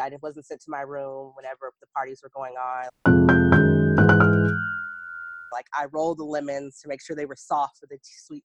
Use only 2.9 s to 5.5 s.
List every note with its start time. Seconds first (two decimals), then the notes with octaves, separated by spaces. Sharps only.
3.06 F2 C3 F3 G#3 F#6
3.29 G6
3.52 F#2 D#3 G#3 G6
3.98 G#2 E3 G#3 F#6
4.09 F#6
4.20 F6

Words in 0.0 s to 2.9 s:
I wasn't sent to my room whenever the parties were going on.